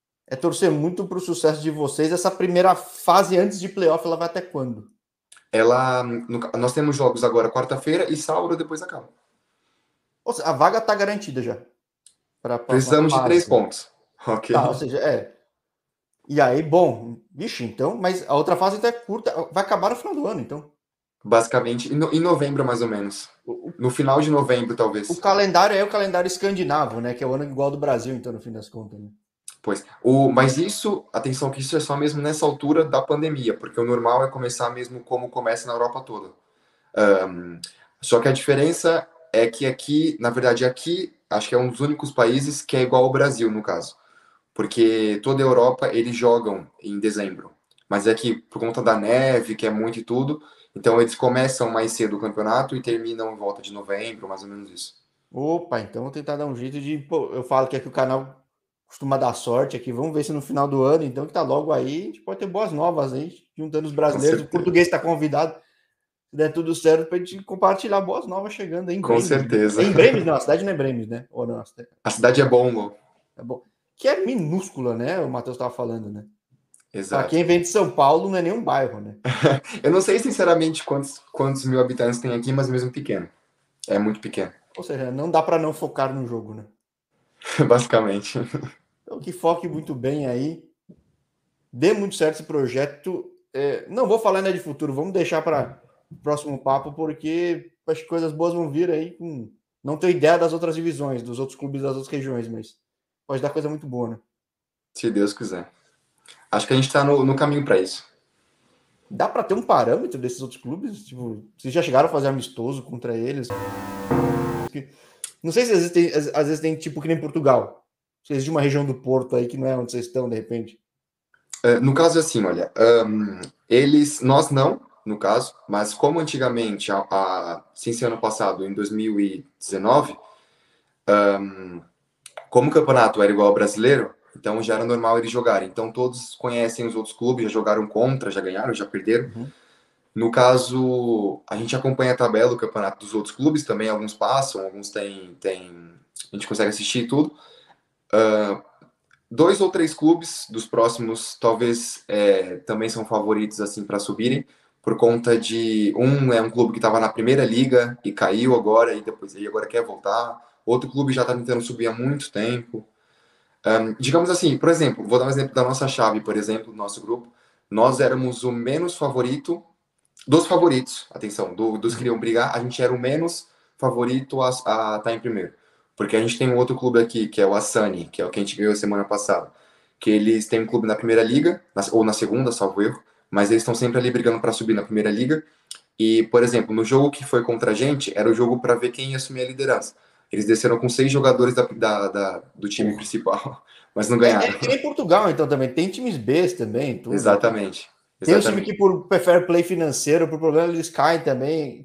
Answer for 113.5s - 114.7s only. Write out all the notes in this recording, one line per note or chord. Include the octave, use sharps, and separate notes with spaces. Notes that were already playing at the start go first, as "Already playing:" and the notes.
Already playing: A1 G2
F1 F2 D3 F3 A#3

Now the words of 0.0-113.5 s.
é torcer muito para o sucesso de vocês. Essa primeira fase antes de playoff, ela vai até quando? Ela, nós temos jogos agora quarta-feira e sábado depois acaba. Seja, a vaga está garantida já. Pra, pra Precisamos de três pontos. Ok. Tá, ou seja, é. E aí, bom, bicho, então, mas a outra fase até é curta, vai acabar no final do ano, então. Basicamente, em novembro, mais ou menos. No final de novembro, talvez. O calendário é o calendário escandinavo, né? Que é o ano igual do Brasil, então, no fim das contas. Né? Pois. O, mas isso, atenção, que isso é só mesmo nessa altura da pandemia, porque o normal é começar mesmo como começa na Europa toda. Um, só que a diferença é que aqui, na verdade, aqui, acho que é um dos únicos países que é igual ao Brasil, no caso. Porque toda a Europa, eles jogam em dezembro. Mas é que, por conta da neve, que é muito e tudo, então eles começam mais cedo o campeonato e terminam em volta de novembro, mais ou menos isso. Opa, então vou tentar dar um jeito de. Pô, eu falo que aqui o canal costuma dar sorte aqui. Vamos ver se no final do ano, então, que tá logo aí, a gente pode ter boas novas aí, juntando os brasileiros. O português está convidado. Se der tudo certo, para a gente compartilhar boas novas chegando aí em Com Bremes. certeza. Em Bremes, não, a cidade não é Bremes, né? Ou não, a cidade é bom, É bom. Que é minúscula, né? O Matheus estava falando, né? Exato. Para quem vem de São Paulo, não é nenhum bairro, né? eu não sei sinceramente quantos, quantos mil habitantes tem aqui, mas mesmo pequeno. É muito pequeno. Ou seja, não dá para não focar no jogo, né? Basicamente. Então, que foque muito bem aí. Dê muito certo esse projeto. É, não vou falar né, de futuro, vamos deixar para o próximo papo, porque acho que coisas boas vão vir aí. Não tenho ideia das outras divisões, dos outros clubes das outras regiões, mas pode dar coisa muito boa, né? Se Deus quiser. Acho que a gente está no, no caminho para isso. Dá para ter um parâmetro desses outros clubes? Tipo, vocês já chegaram a fazer amistoso contra eles?